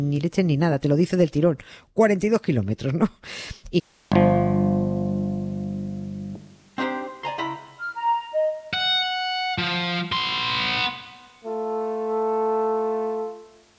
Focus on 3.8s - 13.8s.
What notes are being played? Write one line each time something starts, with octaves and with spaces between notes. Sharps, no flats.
G1 F3
C4 D4 D#4 G4 C5
D5 G#5 A#5 C6
C#2 E4 A#5 B5
F6
A#5
D#5
F#5
F3
B3 C6
A3 F4 A4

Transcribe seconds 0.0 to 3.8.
ni leche ni nada, te lo dice del tirón. 42 kilómetros, ¿no? Y